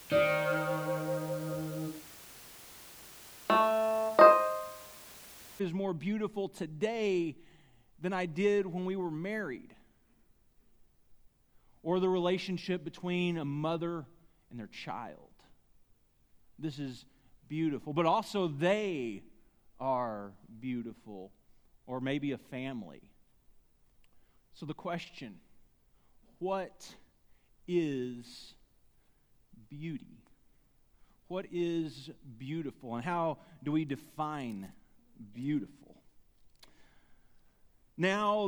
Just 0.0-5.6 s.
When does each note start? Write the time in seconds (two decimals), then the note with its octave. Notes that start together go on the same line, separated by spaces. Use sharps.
0.12 D#3 C5 D5
3.50 A3
4.19 C5 D#5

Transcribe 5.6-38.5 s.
is more beautiful today than I did when we were married. Or the relationship between a mother and their child. This is beautiful. But also, they are beautiful. Or maybe a family. So, the question what is beauty? What is beautiful and how do we define beautiful? Now,